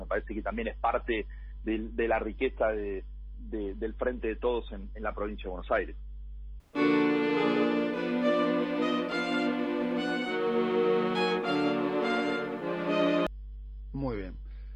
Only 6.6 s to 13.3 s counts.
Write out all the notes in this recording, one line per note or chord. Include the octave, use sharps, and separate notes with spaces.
D3 F3 A#3 D4 F#4
G#4
F3 B3 D4 B4
D5
D#5
F3 B3 D4 F5
F#5
D#3 F#3 A#3
G#5
D3 F#3 A#3 D4 F5
F5
F3 G#3 D4
D#5